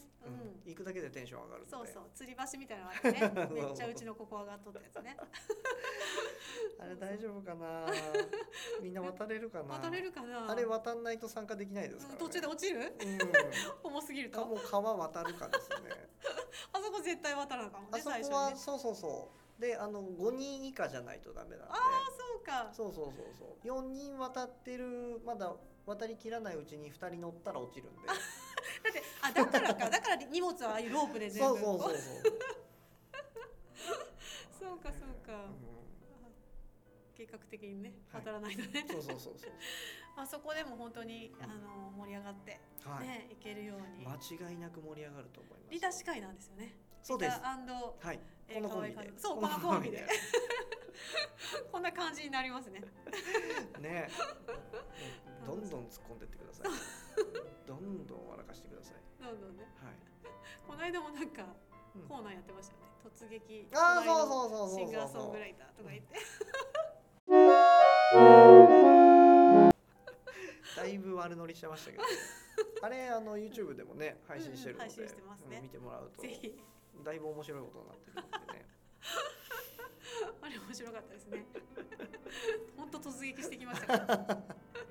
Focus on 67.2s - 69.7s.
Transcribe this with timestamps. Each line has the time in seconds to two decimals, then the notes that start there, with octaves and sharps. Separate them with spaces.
67.30 D#4 F#4
67.46 C#5 F5
67.80 D#5 F#5
68.13 B2 A#3 F#4 A#4
68.48 F#4
68.56 F4
68.66 D#4 F#4
68.80 C#4 F4
69.49 F3 G#3